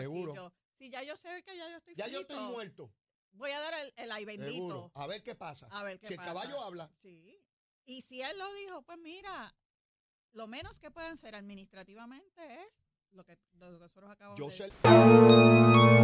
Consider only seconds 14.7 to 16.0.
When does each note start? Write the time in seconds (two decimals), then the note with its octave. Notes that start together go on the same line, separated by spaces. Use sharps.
14.84 A#2 A3 D#6
15.29 D#6
15.74 C#6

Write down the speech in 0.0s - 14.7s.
Seguro. Yo, si ya yo sé que ya yo estoy Ya yo estoy muerto. Voy a dar el, el ay bendito. Seguro. A ver qué pasa. A ver qué si el caballo habla. Sí. Y si él lo dijo, pues mira, lo menos que pueden ser administrativamente es lo que, lo que nosotros acabamos de Jocelyn